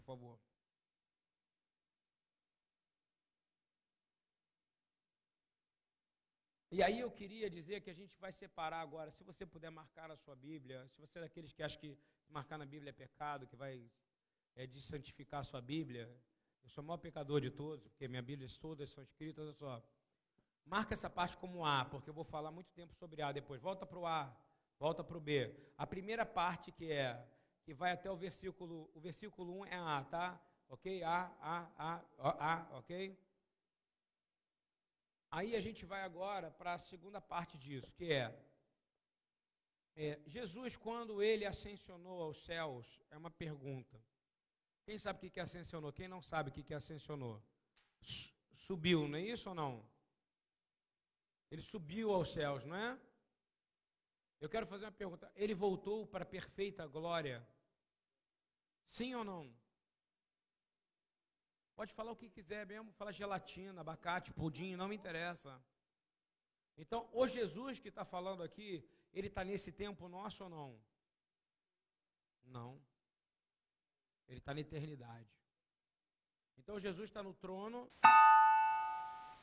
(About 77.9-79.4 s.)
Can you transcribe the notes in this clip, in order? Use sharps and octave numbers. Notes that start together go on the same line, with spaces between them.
F#5 A5 D#6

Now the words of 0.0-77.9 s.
favor. E aí eu queria dizer que a gente vai separar agora, se você puder marcar a sua Bíblia, se você é daqueles que acha que marcar na Bíblia é pecado, que vai é, desantificar a sua Bíblia, eu sou o maior pecador de todos, porque minha Bíblia todas são escritas, olha só. Marca essa parte como A, porque eu vou falar muito tempo sobre A depois. Volta para o A, volta para o B. A primeira parte que é, que vai até o versículo, o versículo 1 é A, tá? Ok? A, A, A, A, ok? Aí a gente vai agora para a segunda parte disso, que é, é, Jesus, quando ele ascensionou aos céus, é uma pergunta. Quem sabe o que, que ascensionou? Quem não sabe o que, que ascensionou? Subiu, não é isso ou não? Ele subiu aos céus, não é? Eu quero fazer uma pergunta. Ele voltou para a perfeita glória? Sim ou não? Pode falar o que quiser mesmo, falar gelatina, abacate, pudim, não me interessa. Então, o Jesus que está falando aqui, ele está nesse tempo nosso ou não? Não. Ele está na eternidade. Então, Jesus está no trono